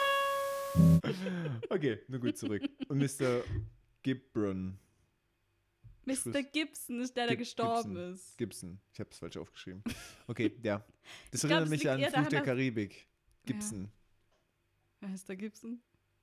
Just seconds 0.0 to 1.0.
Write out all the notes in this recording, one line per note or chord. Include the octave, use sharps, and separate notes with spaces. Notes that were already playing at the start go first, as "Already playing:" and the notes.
Already playing: C#5
F2 E3 G3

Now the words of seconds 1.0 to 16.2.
Okay, nur gut zurück. Und Mr. Gibron. Mr. Gibson ist der, der Gib- gestorben Gibson. ist. Gibson. Ich habe es falsch aufgeschrieben. Okay, ja. Das Ich glaub, erinnert es mich an Fluch der Karibik. Gibson. Wer heißt der Gibson?